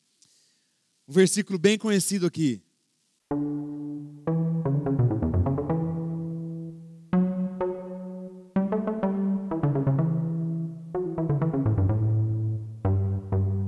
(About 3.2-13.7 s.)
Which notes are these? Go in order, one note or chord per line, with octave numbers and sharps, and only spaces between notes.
D3
E3
C#3
D3
C#3
B2
A2
E2
F#2
C#3
D3
E3
F#3
F#3
G3
A3
A3
G3
E3
D3
C#3
C#3
E3
F#3
E3
E3
D3
E3
C#3
A2
G2
A2
G2
G2